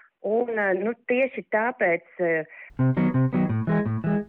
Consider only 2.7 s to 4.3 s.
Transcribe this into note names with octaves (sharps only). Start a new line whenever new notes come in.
C3
D#3 F#3 B3
C3
D#3 F#3 B3
A2
E3 G#3
A2
E3 G#3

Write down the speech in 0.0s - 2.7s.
Un, nu, tieši tāpēc uh,